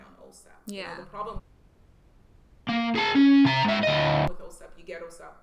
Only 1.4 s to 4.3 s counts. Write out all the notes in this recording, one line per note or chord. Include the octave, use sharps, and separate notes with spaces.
A#3
G#4 A5
C#4
C3 A#5
G#2 E5
D2 D#5